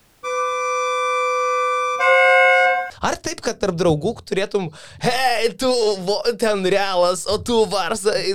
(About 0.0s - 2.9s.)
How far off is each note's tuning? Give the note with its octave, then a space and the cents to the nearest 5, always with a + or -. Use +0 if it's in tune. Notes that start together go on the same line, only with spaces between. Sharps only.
B4 +30 D6 +0
C5 +15 F#5 -30